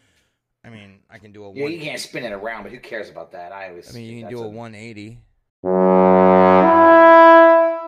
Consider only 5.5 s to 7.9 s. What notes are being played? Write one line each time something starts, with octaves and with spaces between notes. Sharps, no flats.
F#2
E4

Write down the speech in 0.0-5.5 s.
Good. I mean, I can do a Yeah, one. you can't spin it around, but who cares about that? I always. I mean, you can do a a- 180.